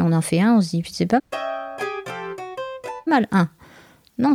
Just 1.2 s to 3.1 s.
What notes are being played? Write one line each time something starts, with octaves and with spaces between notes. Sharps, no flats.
C#4 D#5 E5 G5
G4 G#4 G5 G#5
F3 G4 A4
F#4
C5
B4 E5 A5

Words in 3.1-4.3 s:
mal, un. Non,